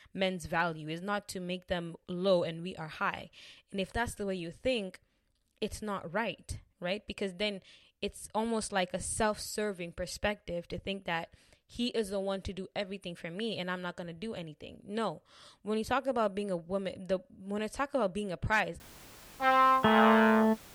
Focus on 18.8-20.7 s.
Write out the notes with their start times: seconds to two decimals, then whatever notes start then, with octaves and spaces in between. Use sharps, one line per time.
19.41 C4
19.84 A#2 A3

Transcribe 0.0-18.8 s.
men's value, is not to make them low and we are high. And if that's the way you think, it's not right, right? Because then it's almost like a self serving perspective to think that he is the one to do everything for me and I'm not going to do anything. No. When you talk about being a woman, the when I talk about being a prize